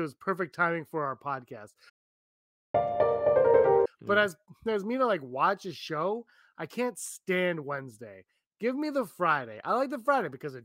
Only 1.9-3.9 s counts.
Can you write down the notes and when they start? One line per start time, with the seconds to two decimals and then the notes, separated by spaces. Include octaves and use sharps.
2.74 D5 F5
3.00 A#4 D5
3.26 D5
3.36 C5
3.44 A#4
3.54 A4 C5
3.64 G4 A#4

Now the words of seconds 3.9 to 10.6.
But Mm. as as me to like watch a show, I can't stand Wednesday. Give me the Friday. I like the Friday because it